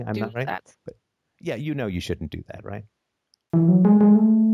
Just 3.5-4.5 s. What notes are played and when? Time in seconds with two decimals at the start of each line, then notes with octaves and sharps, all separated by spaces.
3.53 E3
3.68 F#3
3.85 G#3
4.01 G#3
4.15 A3